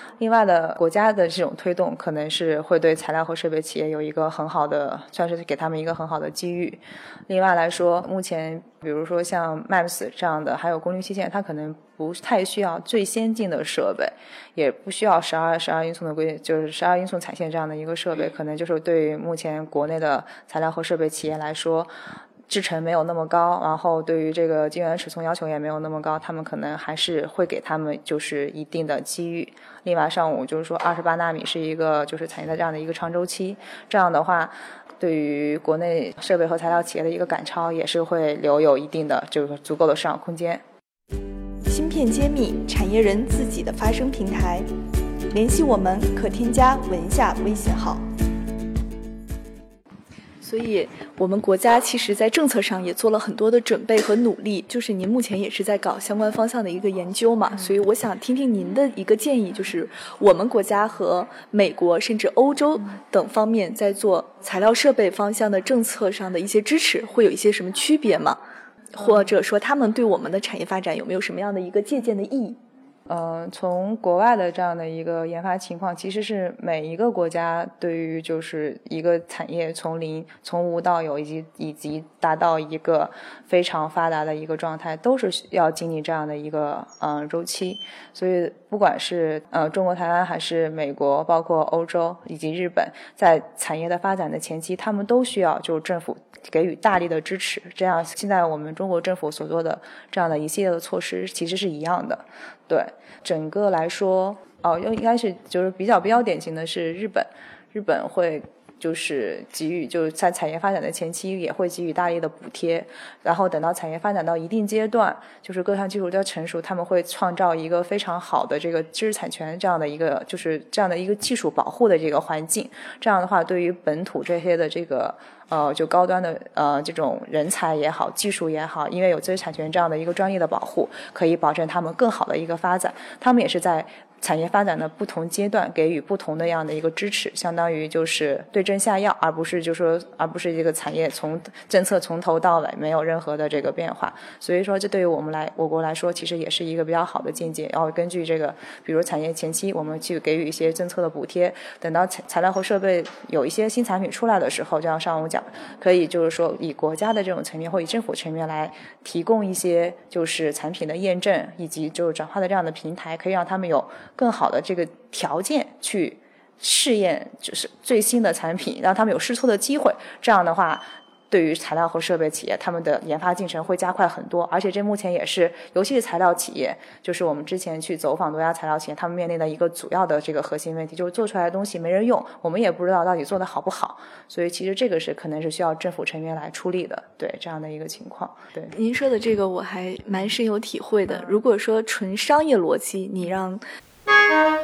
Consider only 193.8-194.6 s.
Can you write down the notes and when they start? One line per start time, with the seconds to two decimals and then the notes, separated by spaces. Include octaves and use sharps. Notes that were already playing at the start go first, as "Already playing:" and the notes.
194.08 G#4 C#5
194.30 D#4
194.44 D#4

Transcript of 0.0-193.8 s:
另外的，国家的这种推动，可能是会对材料和设备企业有一个很好的，算是给他们一个很好的机遇。另外来说，目前比如说像 MAPS 这样的，还有功率器件，它可能。不太需要最先进的设备，也不需要十二十二英寸的规，就是十二英寸彩线这样的一个设备，可能就是对目前国内的材料和设备企业来说，制程没有那么高，然后对于这个晶圆尺寸要求也没有那么高，他们可能还是会给他们就是一定的机遇。另外，上午就是说二十八纳米是一个就是产业的这样的一个长周期，这样的话，对于国内设备和材料企业的一个赶超，也是会留有一定的就是足够的市场空间。芯片揭秘，产业人自己的发声平台。联系我们可添加文下微信号。所以，我们国家其实在政策上也做了很多的准备和努力。就是您目前也是在搞相关方向的一个研究嘛，所以我想听听您的一个建议，就是我们国家和美国甚至欧洲等方面在做材料设备方向的政策上的一些支持，会有一些什么区别吗？或者说，他们对我们的产业发展有没有什么样的一个借鉴的意义？嗯，从国外的这样的一个研发情况，其实是每一个国家对于就是一个产业从零从无到有，以及以及达到一个非常发达的一个状态，都是要经历这样的一个嗯周期。所以，不管是呃中国台湾，还是美国，包括欧洲以及日本，在产业的发展的前期，他们都需要就政府。给予大力的支持，这样现在我们中国政府所做的这样的一系列的措施，其实是一样的。对整个来说，哦，应应该是就是比较比较典型的是日本，日本会。就是给予，就是在产业发展的前期也会给予大力的补贴，然后等到产业发展到一定阶段，就是各项技术都成熟，他们会创造一个非常好的这个知识产权这样的一个，就是这样的一个技术保护的这个环境。这样的话，对于本土这些的这个呃，就高端的呃这种人才也好，技术也好，因为有知识产权这样的一个专业的保护，可以保证他们更好的一个发展。他们也是在。产业发展的不同阶段给予不同的样的一个支持，相当于就是对症下药，而不是就说，而不是这个产业从政策从头到尾没有任何的这个变化。所以说，这对于我们来我国来说，其实也是一个比较好的见解。然后根据这个，比如产业前期我们去给予一些政策的补贴，等到材材料和设备有一些新产品出来的时候，就像上午讲，可以就是说以国家的这种层面或以政府层面来提供一些就是产品的验证以及就是转化的这样的平台，可以让他们有。更好的这个条件去试验，就是最新的产品，让他们有试错的机会。这样的话。对于材料和设备企业，他们的研发进程会加快很多，而且这目前也是，尤其是材料企业，就是我们之前去走访多家材料企业，他们面临的一个主要的这个核心问题，就是做出来的东西没人用，我们也不知道到底做的好不好，所以其实这个是可能是需要政府成员来出力的，对这样的一个情况。对，您说的这个我还蛮深有体会的。如果说纯商业逻辑，你让